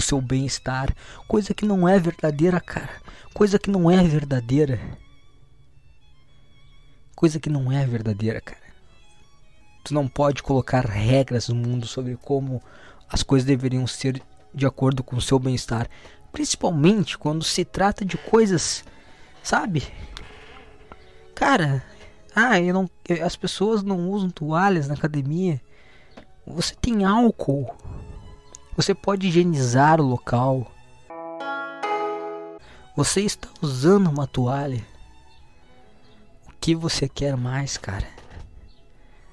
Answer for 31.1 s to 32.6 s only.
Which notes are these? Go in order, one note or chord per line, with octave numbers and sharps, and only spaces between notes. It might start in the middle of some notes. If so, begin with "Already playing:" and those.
Already playing: E3
C#4
E3 G#4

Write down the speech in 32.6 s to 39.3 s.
Você está usando uma toalha. O que você quer mais, cara?